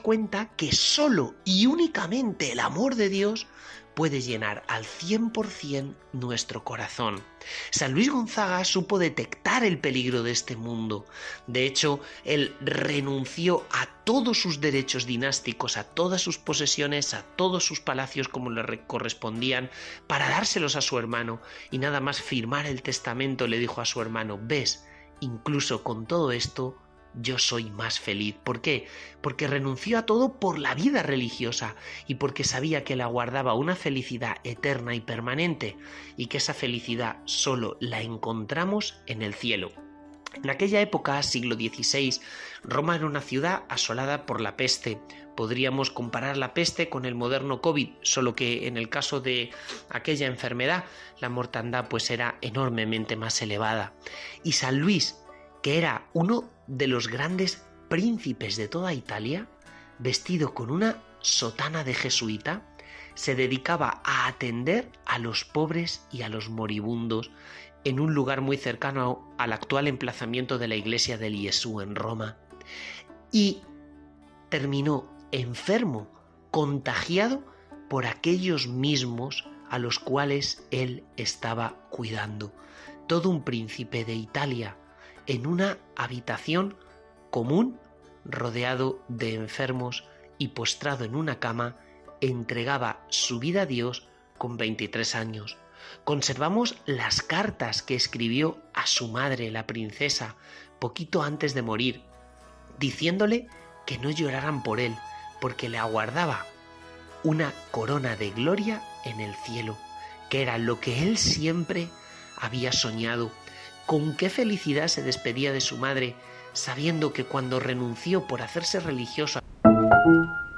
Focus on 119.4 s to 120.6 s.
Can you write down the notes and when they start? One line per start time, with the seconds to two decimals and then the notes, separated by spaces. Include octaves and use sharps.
119.65 A2 E5 E6
119.91 F5 F6
120.05 E3